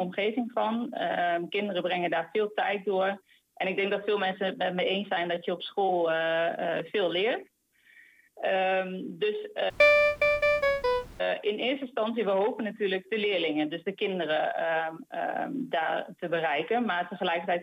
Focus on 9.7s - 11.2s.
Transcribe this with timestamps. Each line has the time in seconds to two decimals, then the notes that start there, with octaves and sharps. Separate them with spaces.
9.80 D5
10.21 D5
10.42 D5
10.63 C#5
10.84 B4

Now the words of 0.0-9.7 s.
omgeving van. Ehm, kinderen brengen daar veel tijd door. En ik denk dat veel mensen het met me eens zijn dat je op school eh, veel leert. Ehm, dus